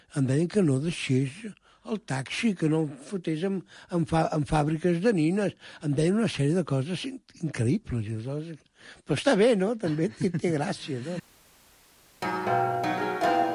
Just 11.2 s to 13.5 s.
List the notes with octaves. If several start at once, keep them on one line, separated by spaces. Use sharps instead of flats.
G#2 F#3 F#4
B2 A#3 C4
F#3 D#4
C#4 G#4 A#4
A#2 E3 B3 C4 F5